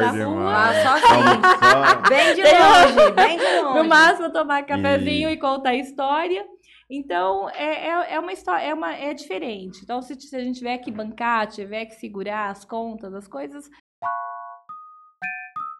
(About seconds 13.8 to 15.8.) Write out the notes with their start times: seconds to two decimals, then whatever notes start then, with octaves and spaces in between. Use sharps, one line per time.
14.02 F5 A5 B5 C#6 F#6
14.69 D#6
15.22 F#5 G6 A6 D7 D#7
15.56 D#6 E6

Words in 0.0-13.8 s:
da rua. Ah, só assim. Bem de longe, bem de longe. No máximo tomar cafezinho E- e contar história. Então, é, é, é uma história, é, uma, é diferente. Então, se, se a gente tiver que bancar, tiver que segurar as contas, as coisas,